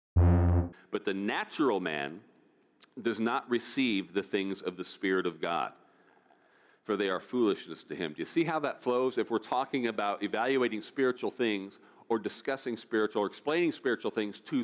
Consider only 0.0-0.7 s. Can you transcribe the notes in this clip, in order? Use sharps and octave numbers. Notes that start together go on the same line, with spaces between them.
F2